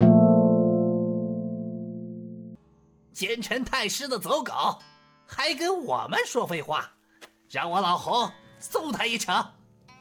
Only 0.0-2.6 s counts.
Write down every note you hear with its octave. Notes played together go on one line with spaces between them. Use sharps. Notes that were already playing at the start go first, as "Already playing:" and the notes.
A#2 F3 A3